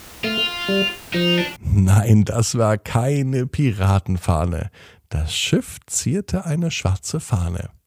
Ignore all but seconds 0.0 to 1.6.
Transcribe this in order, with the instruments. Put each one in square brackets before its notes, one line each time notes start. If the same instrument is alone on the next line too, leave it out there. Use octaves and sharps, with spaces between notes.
[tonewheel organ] A3 [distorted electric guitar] F4
[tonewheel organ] G3
[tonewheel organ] F3 [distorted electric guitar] D#4
[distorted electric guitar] D4